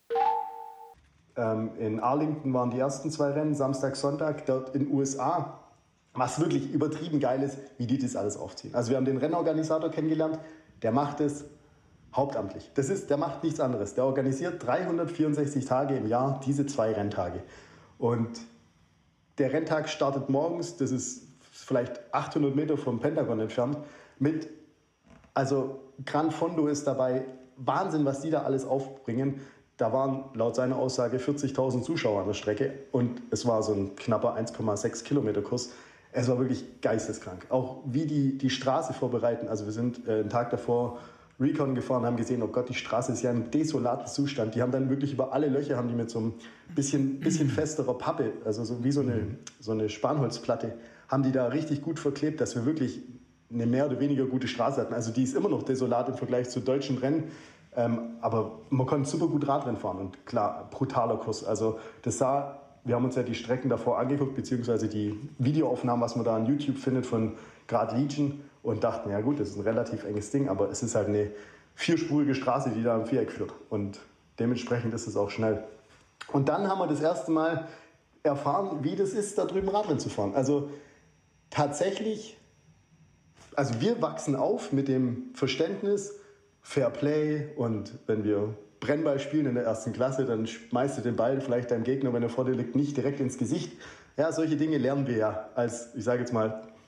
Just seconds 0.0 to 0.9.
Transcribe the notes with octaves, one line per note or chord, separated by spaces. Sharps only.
A#4
G5
G#5
A5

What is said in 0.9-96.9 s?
Ähm, in Arlington waren die ersten zwei Rennen, Samstag, Sonntag. Dort in USA was wirklich übertrieben geil ist, wie die das alles aufziehen. Also wir haben den Rennorganisator kennengelernt, der macht es hauptamtlich. Das ist, der macht nichts anderes. Der organisiert 364 Tage im Jahr diese zwei Renntage. Und der Renntag startet morgens, das ist vielleicht 800 Meter vom Pentagon entfernt, mit, also Gran Fondo ist dabei, Wahnsinn, was die da alles aufbringen. Da waren laut seiner Aussage 40.000 Zuschauer an der Strecke und es war so ein knapper 1,6 Kilometer Kurs. Es war wirklich geisteskrank. Auch wie die die Straße vorbereiten. Also wir sind äh, einen Tag davor Recon gefahren, haben gesehen, oh Gott, die Straße ist ja im desolaten Zustand. Die haben dann wirklich über alle Löcher, haben die mit so einem bisschen, bisschen festerer Pappe, also so wie so eine, so eine Spanholzplatte, haben die da richtig gut verklebt, dass wir wirklich eine mehr oder weniger gute Straße hatten. Also die ist immer noch desolat im Vergleich zu deutschen Rennen. Ähm, aber man konnte super gut Radrennen fahren und klar, brutaler Kurs. Also das sah wir haben uns ja die Strecken davor angeguckt, beziehungsweise die Videoaufnahmen, was man da an YouTube findet von Grad Legion und dachten, ja gut, das ist ein relativ enges Ding, aber es ist halt eine vierspurige Straße, die da im Viereck führt und dementsprechend ist es auch schnell. Und dann haben wir das erste Mal erfahren, wie das ist, da drüben Radrennen zu fahren. Also tatsächlich, also wir wachsen auf mit dem Verständnis, Fair Play und wenn wir Brennball spielen in der ersten Klasse, dann schmeißt du den Ball vielleicht deinem Gegner, wenn er vor dir liegt, nicht direkt ins Gesicht. Ja, solche Dinge lernen wir ja als, ich sage jetzt mal,